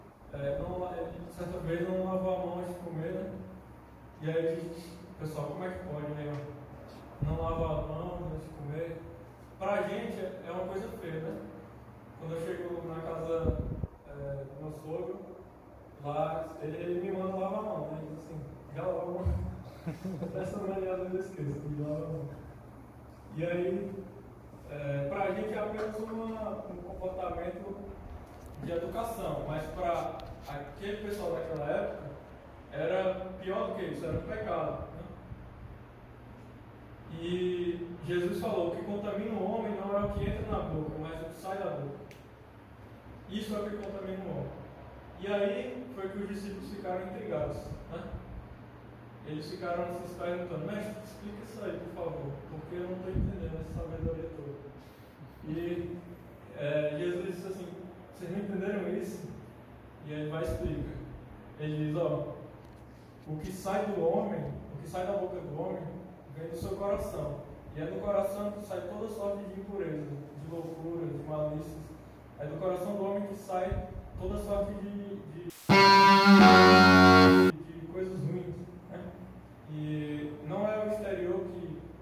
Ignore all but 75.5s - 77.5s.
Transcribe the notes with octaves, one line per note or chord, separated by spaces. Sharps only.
G3
F#2 F#4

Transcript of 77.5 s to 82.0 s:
coisas ruins. Né? E não é o exterior que